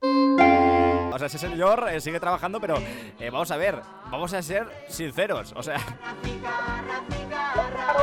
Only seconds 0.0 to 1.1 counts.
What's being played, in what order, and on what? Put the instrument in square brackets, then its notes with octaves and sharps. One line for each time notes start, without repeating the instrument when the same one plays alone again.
[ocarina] C#4 [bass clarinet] C5
[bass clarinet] F2 [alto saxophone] F4 [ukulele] F5 G5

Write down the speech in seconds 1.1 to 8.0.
O sea, ese señor eh, sigue trabajando, pero eh, vamos a ver. Vamos a ser sinceros. O sea,